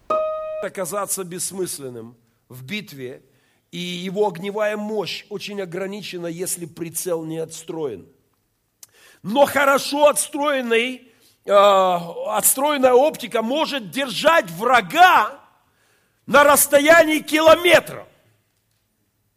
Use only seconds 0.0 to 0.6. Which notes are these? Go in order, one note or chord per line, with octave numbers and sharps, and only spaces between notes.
D#5